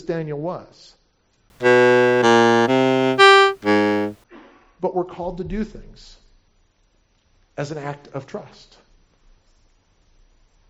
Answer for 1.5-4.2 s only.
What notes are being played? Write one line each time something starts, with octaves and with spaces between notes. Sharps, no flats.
B2
A#2
C3
G4
G#2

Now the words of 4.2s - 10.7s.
But we're called to do things as an act of trust.